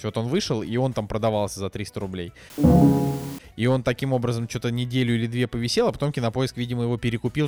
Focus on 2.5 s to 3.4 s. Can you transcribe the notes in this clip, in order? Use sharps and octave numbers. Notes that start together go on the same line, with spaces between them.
D3
E2
F3
G#3
C#3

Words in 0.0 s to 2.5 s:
Вот он вышел, и он там продавался за 300 рублей.